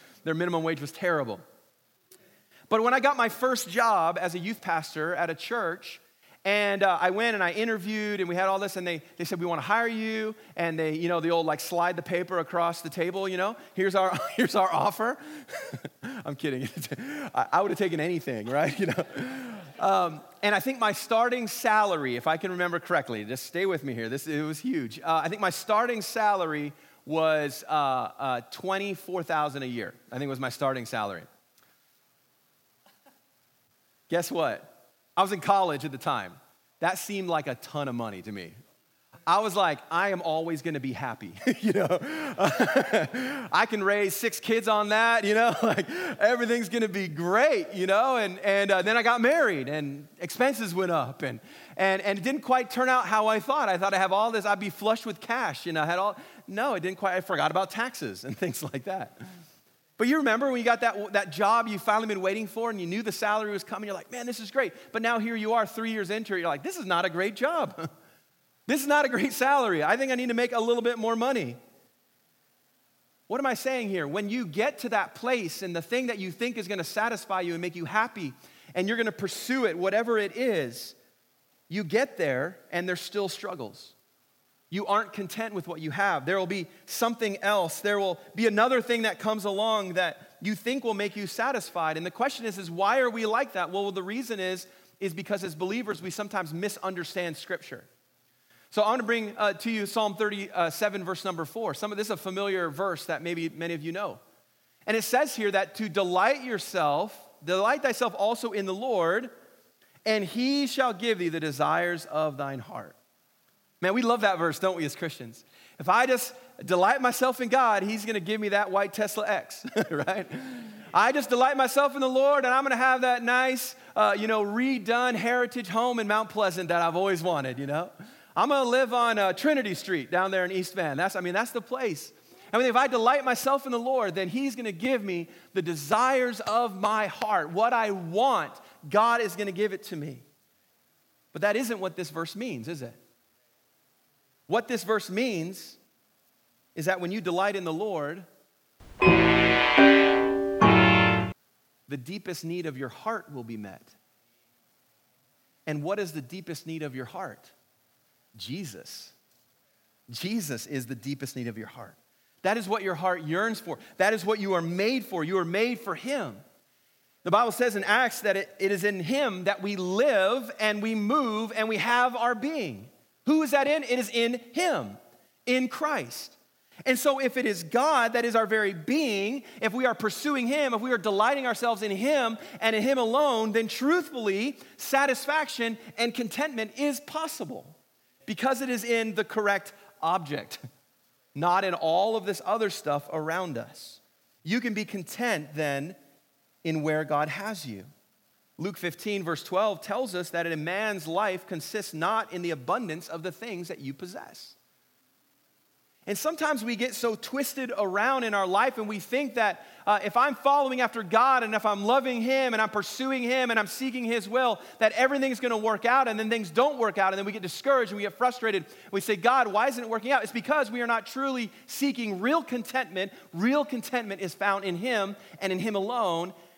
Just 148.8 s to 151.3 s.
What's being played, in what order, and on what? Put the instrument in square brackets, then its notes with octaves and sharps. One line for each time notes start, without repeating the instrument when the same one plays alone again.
[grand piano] A1 D#7 [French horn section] B2 D3 [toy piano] F#4
[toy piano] C#4 [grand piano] G4 D5 G6
[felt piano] F#2 A2 F#3 [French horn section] D#3 F4 A4 [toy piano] G#5 C#6